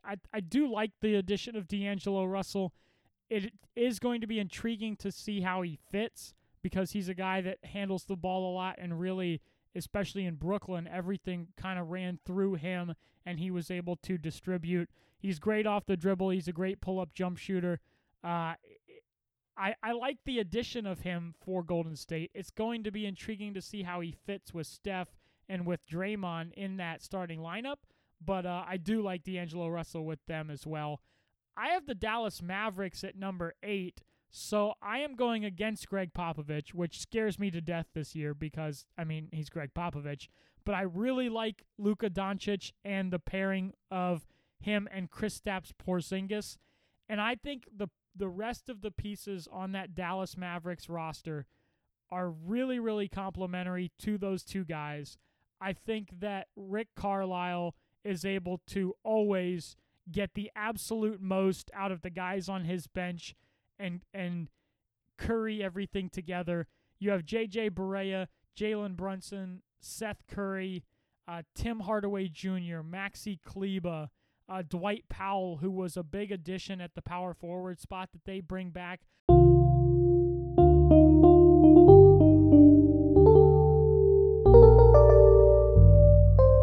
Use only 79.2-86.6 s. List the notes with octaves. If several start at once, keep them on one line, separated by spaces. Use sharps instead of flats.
C2 C3 D#3 F4
D2 D3 F4
D#4
F4
D#4
F4
G1 G2 D3 G4
D#4
D4
D#2 D3 G4
A4
G4
A#1 A#2 G4
A#4
A4
A#4
D5
D5
A1 G2 D#3
C5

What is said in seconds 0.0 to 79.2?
I, I do like the addition of D'Angelo Russell it is going to be intriguing to see how he fits because he's a guy that handles the ball a lot and really especially in Brooklyn, everything kind of ran through him and he was able to distribute. He's great off the dribble. He's a great pull up jump shooter. Uh, I, I like the addition of him for Golden State. It's going to be intriguing to see how he fits with Steph and with Draymond in that starting lineup. But uh, I do like D'Angelo Russell with them as well. I have the Dallas Mavericks at number eight. So I am going against Gregg Popovich, which scares me to death this year because I mean he's Gregg Popovich, but I really like Luka Doncic and the pairing of him and Kristaps Porzingis, and I think the the rest of the pieces on that Dallas Mavericks roster are really really complementary to those two guys. I think that Rick Carlisle is able to always get the absolute most out of the guys on his bench and and curry everything together. You have J.J. Barea, Jalen Brunson, Seth Curry, uh, Tim Hardaway Jr., Maxi Kleber, uh, Dwight Powell, who was a big addition at the power forward spot that they bring back,